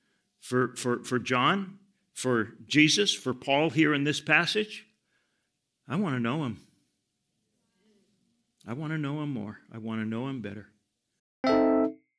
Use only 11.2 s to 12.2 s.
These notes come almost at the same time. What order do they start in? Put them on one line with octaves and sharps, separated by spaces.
C4 E5 A4 D#4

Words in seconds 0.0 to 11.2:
for, for, for John, for Jesus, for Paul here in this passage, I want to know him. I want to know him more. I want to know him better.